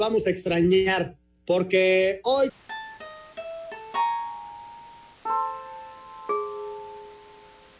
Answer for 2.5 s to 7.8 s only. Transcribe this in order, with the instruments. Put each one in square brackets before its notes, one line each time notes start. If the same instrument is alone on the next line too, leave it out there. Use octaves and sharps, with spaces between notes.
[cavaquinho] A5
D#5
E5
A4
G#5 A#5 C#6
[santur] A4 C5
[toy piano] G#4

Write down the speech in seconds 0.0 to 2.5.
vamos a extrañar, porque hoy